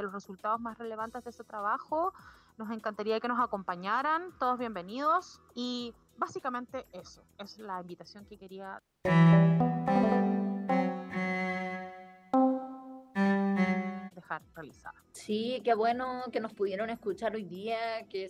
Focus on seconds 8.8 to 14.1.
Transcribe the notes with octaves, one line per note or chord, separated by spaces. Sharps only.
E3 F#3
G3
B3
G3 C4
B3
A3
B3
F#3 C4
F#3
C4
G3
F#3